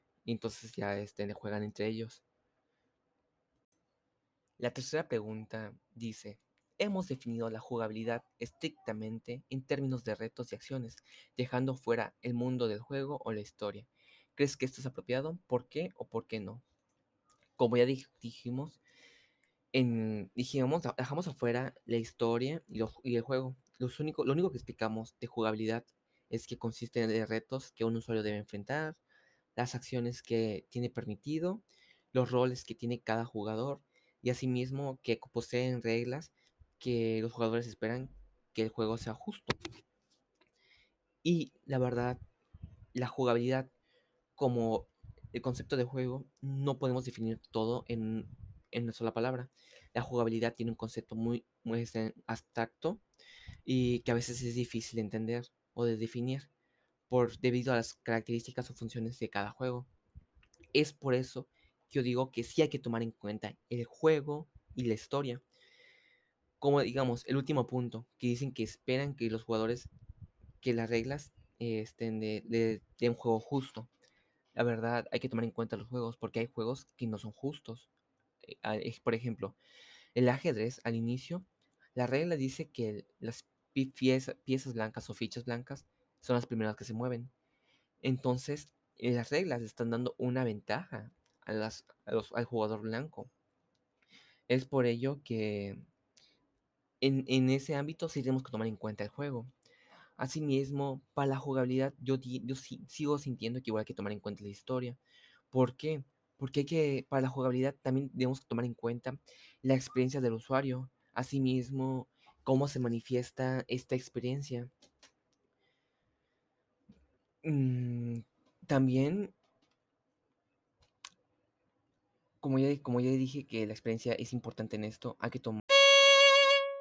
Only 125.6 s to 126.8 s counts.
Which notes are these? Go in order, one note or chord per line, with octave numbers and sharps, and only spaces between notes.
C#5